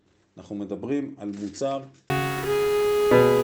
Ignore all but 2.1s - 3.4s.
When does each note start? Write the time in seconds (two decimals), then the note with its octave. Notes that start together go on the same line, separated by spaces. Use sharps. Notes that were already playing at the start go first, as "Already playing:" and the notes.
Already playing: C#3 F#4
2.45 G#4
3.11 B2 B3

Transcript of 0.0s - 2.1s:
אנחנו מדברים על מוצר